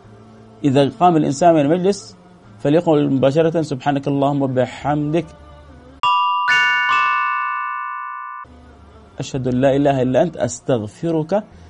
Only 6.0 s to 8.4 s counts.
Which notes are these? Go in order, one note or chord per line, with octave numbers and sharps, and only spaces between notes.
B5 D6 F7
F#6 A6 C#7 F7
C6 D6 E7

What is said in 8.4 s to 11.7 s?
أشهد أن لا إله إلا أنت أستغفرك